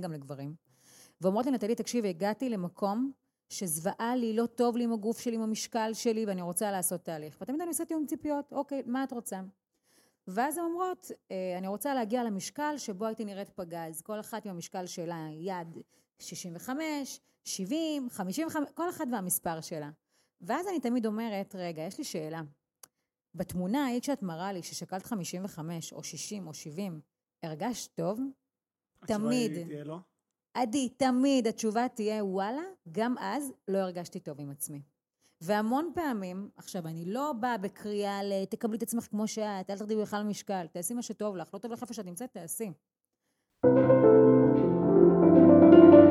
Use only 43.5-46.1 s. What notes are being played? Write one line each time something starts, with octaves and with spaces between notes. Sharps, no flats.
C2 B4
C5
C2
C5
C2 A4
C3
D2
F3
D2
G4
F4
F3
F4
G2 E4
C4
G2
D4
G2 E4
F4
G2
D4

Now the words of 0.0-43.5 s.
גם לגברים. ואומרות לי, נטלי, תקשיבי, הגעתי למקום שזוועה לי, לא טוב לי עם הגוף שלי, עם המשקל שלי, ואני רוצה לעשות תהליך. ותמיד אני עושה תיאום ציפיות, אוקיי, מה את רוצה? ואז הן אומרות, אה, אני רוצה להגיע למשקל שבו הייתי נראית פגז. כל אחת עם המשקל שלה, יד 65, 70, 55, כל אחת והמספר שלה. ואז אני תמיד אומרת, רגע, יש לי שאלה. בתמונה ההיא כשאת מראה לי ששקלת 55 או 60 או 70, הרגשת טוב? תמיד. התשובה תהיה לא? עדי, תמיד התשובה תהיה וואלה, גם אז לא הרגשתי טוב עם עצמי. והמון פעמים, עכשיו, אני לא באה בקריאה ל... תקבלי את עצמך כמו שאת, אל תרדי בכלל משקל, תעשי מה שטוב לך, לא טוב לך איפה שאת נמצאת, תעשי.